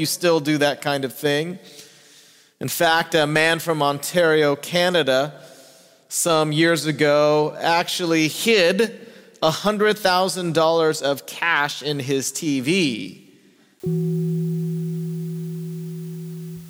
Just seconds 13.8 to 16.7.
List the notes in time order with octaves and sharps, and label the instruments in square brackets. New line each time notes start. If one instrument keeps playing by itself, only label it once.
[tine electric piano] E3 F#4